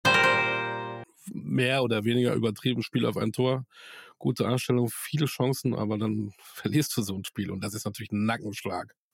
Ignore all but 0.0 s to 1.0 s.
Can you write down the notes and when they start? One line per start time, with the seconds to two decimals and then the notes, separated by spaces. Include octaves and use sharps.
0.05 A#2 G3 C5
0.14 A#4
0.24 C5